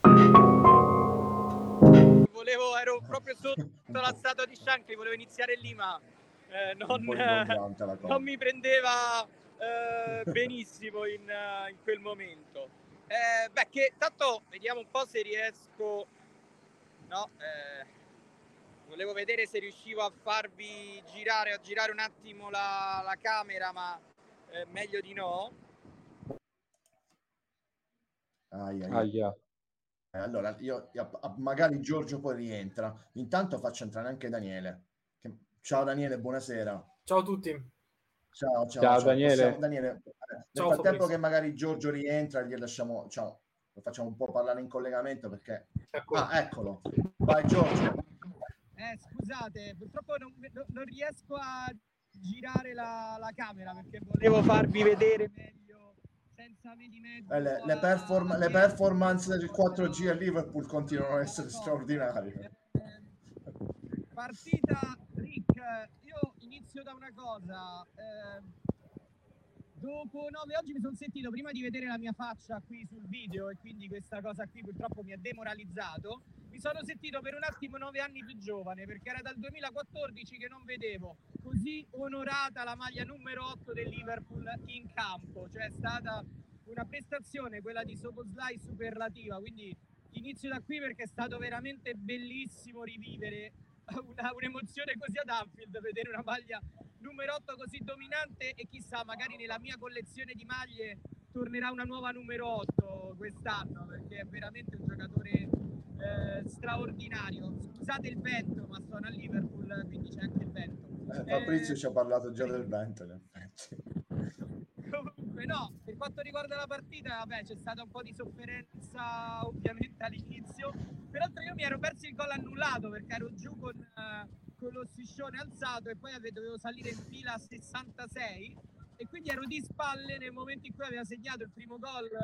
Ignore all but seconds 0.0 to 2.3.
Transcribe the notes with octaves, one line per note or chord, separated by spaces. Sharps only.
C3 F3 G#3 C4 D#6
C#6
C6
C3 D#3 G#3 C4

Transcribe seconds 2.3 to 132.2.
volevo, ero proprio sotto la statua di Shankly, volevo iniziare lì, ma eh, non, eh, non, mi prendeva eh, benissimo in, uh, in, quel momento. Eh, beh, che tanto vediamo un po' se riesco... No, eh, volevo vedere se riuscivo a farvi girare, a girare un attimo la, la camera, ma eh, meglio di no. Aia, aia. aia. Eh, allora, io, io, magari Giorgio poi rientra. Intanto faccio entrare anche Daniele. Che... Ciao Daniele, buonasera. Ciao a tutti. Ciao, ciao, ciao, ciao. Daniele. Possiamo, Daniele. Eh, nel ciao, frattempo Fabrizio. che magari Giorgio rientra, gli lasciamo, ciao, lo facciamo un po' parlare in collegamento perché... Ecco. Ah, eccolo. Vai Giorgio. Eh, scusate, purtroppo non, non, riesco a girare la, la, camera perché volevo farvi vedere meglio senza vedi mezzo. Eh, le, le, perform- le, performance del 4G a Liverpool continuano ad essere straordinarie. Eh, partita, Rick, io inizio da una cosa. Eh, dopo nove oggi mi sono sentito prima di vedere la mia faccia qui sul video e quindi questa cosa qui purtroppo mi ha demoralizzato. Mi sono sentito per un attimo nove anni più giovane perché era dal 2014 che non vedevo così onorata la maglia numero 8 del Liverpool in campo, cioè è stata una prestazione quella di Soboslai superlativa, quindi inizio da qui perché è stato veramente bellissimo rivivere una, un'emozione così ad Anfield, vedere una maglia numero 8 così dominante e chissà magari nella mia collezione di maglie tornerà una nuova numero 8 quest'anno perché è veramente un giocatore eh, straordinario. Scusate il vento, ma sono a Liverpool, quindi c'è anche il vento. Eh, Fabrizio eh, ci ha parlato già del vento, in effetti. Comunque no, per quanto riguarda la partita, vabbè, c'è stata un po' di sofferenza ovviamente all'inizio. Peraltro io mi ero perso il gol annullato perché ero giù con, uh, con lo striscione alzato e poi dovevo salire in fila a 66 e quindi ero di spalle nel momento in cui aveva segnato il primo gol